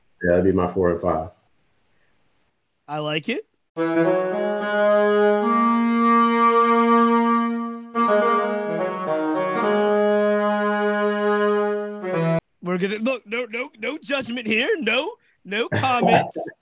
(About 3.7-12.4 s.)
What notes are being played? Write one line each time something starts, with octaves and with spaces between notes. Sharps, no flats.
E3
E3
F#3
G#3
G#3
A#3
A#3
G#3
A#3
G#3
E3
F#3
D#3
F#3
A#3
G#3
F#3
E3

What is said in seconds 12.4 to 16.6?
We're gonna look. No, no, no judgment here. No, no comments.